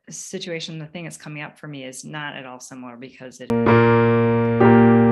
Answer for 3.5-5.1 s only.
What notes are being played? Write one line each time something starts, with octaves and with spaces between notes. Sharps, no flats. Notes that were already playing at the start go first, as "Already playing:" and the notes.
Already playing: A#2 A#3
A#2 A#3
A#2 A#3 G4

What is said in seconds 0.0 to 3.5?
Situation, the thing that's coming up for me is not at all similar because it